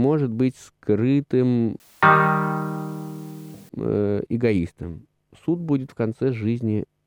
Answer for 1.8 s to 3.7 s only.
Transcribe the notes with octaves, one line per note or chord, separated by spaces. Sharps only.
D#3 G3 D#4